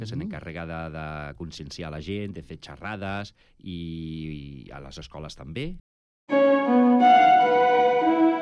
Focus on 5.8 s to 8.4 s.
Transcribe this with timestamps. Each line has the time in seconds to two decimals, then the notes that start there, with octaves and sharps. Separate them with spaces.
6.30 C#4 C#5
6.66 B3
7.01 F5 F#5
7.40 B4 F#5
8.04 E4